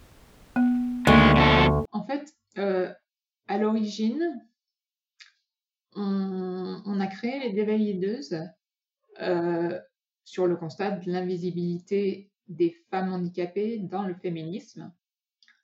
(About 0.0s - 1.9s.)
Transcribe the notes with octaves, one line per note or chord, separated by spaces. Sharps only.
B3
D2 D#3 G#3 A#3
B2 F3 A4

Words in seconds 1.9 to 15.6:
En fait, à l'origine, on, on, a créé les dévalideuses sur le constat de l'invisibilité des femmes handicapées dans le féminisme,